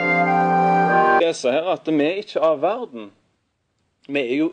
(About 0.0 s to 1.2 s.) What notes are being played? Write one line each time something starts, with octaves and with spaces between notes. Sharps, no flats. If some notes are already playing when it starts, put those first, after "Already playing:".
Already playing: G2 D3 F3 C4 F5
G5
D#3 G3 B3 F4